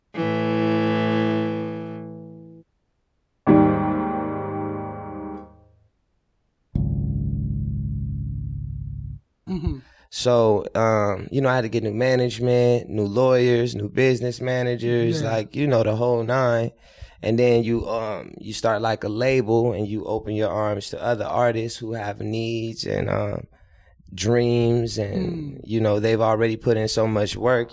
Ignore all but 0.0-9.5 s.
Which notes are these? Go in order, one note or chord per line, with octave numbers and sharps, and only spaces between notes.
A2 E3
D#2 G#2 D#3 G3
G#1 C#2 F#2